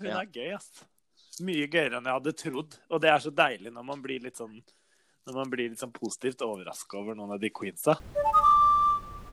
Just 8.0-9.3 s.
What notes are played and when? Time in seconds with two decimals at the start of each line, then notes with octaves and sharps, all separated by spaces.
8.15 D5
8.24 A5
8.33 D#6
8.42 D6